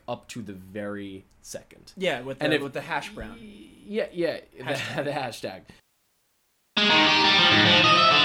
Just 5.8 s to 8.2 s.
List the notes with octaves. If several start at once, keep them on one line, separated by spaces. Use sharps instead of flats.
G#3
D#3
G4
G3
F3
G#2
F3
D#5
E5
D3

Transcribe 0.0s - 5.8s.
up to the very second. Yeah, with the, And if- with the hash brown. Yeah, yeah, the, Hashtag. the hashtag.